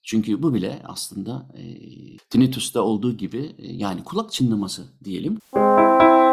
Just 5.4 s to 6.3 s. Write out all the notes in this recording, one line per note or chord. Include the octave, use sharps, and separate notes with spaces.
G#3 C4
E4
E4